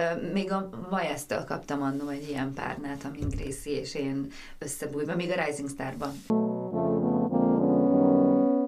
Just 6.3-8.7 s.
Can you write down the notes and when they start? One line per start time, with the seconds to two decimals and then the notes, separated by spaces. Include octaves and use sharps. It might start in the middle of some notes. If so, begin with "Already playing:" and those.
Already playing: B2 F#3 A3
6.71 F2 C#3 F3 A3
7.00 A3 B3
7.28 F2 D3 F3 G#3 A#3 C4
7.57 B3 C#4
7.86 F#2 D#3 G3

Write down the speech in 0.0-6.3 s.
Még a Vajesztől kaptam annó egy ilyen párnát, amin Grészi és én összebújva, még a Rising Starban